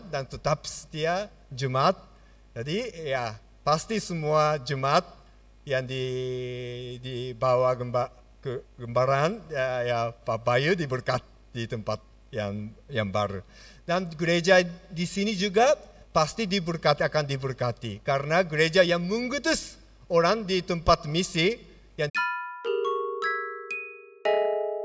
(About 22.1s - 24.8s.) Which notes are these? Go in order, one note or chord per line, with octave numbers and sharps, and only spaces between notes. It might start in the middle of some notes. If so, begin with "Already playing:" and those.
B5 F6 A6 D#7
G4 G#4 A#4
C#6
E6 G#6 B6
D#7
G#4 A4 D#5 E5 G#5